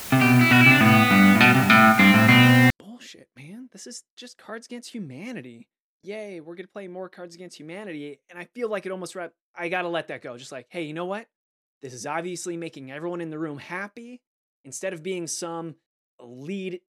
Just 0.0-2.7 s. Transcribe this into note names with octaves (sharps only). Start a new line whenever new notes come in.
C3
B2 G4
E4
B2 F#4
E4
C3
D4
A2 B3
G2
A2
B2
C3
G2
A2
G2 C4
A2
B2 C4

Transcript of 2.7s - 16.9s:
bullshit, man. This is just Cards Against Humanity. Yay, we're gonna play more Cards Against Humanity, and I feel like it almost. Rep- I gotta let that go. Just like, hey, you know what? This is obviously making everyone in the room happy. Instead of being some elite,